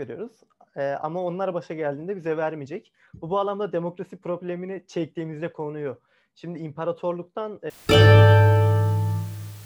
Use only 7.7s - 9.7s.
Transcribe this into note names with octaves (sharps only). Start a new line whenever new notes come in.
G#2 E3 A4 D5 G5